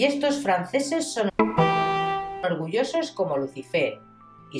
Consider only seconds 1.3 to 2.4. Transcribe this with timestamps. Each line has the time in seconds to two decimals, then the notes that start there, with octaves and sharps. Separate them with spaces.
1.39 A3 E4
1.58 E3 G4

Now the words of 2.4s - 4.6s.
orgullosos como Lucifer, y